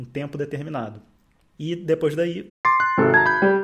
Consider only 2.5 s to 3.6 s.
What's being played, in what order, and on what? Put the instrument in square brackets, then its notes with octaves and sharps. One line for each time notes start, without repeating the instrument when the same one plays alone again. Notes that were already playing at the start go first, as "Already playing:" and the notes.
[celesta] C6 [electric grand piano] D6 A6 C7
[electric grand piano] F#6
[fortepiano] G#1 [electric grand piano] C3 A4
[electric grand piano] A5 A#5 [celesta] G#6
[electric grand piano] B5 G6
[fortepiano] G3